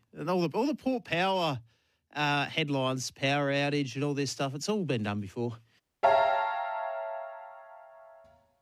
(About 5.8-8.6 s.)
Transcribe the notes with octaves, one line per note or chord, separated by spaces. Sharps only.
C#5 E5 F5 G5 A5 A#5